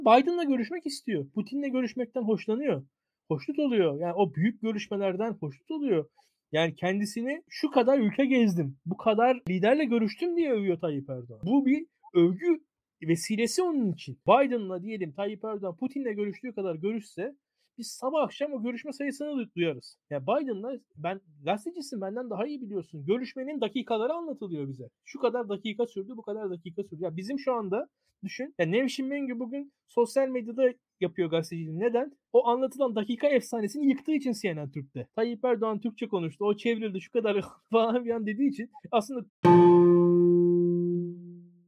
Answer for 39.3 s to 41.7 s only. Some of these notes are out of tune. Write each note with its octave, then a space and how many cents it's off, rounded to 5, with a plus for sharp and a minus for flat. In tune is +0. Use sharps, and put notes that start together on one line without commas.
F3 +0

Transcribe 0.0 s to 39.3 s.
Biden'la görüşmek istiyor. Putin'le görüşmekten hoşlanıyor. Hoşnut oluyor. Yani o büyük görüşmelerden hoşnut oluyor. Yani kendisini şu kadar ülke gezdim, bu kadar liderle görüştüm diye övüyor Tayyip Erdoğan. Bu bir övgü vesilesi onun için. Biden'la diyelim Tayyip Erdoğan Putin'le görüştüğü kadar görüşse biz sabah akşam o görüşme sayısını duyarız. Ya yani Biden'la ben gazetecisin benden daha iyi biliyorsun. Görüşmenin dakikaları anlatılıyor bize. Şu kadar dakika sürdü, bu kadar dakika sürdü. Ya bizim şu anda düşün. Ya Nevşin Mengü bugün sosyal medyada yapıyor gazeteciliği. Neden? O anlatılan dakika efsanesini yıktığı için CNN Türk'te. Tayyip Erdoğan Türkçe konuştu. O çevrildi şu kadar falan bir an dediği için aslında